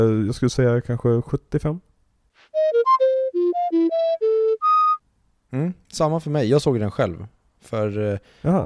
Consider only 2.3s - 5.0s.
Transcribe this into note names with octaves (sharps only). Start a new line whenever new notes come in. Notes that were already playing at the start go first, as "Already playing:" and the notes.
D#5
A#4
C6
C5
F4
F5
E4
E5
A4
D#6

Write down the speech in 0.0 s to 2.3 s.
jag skulle säga kanske 75.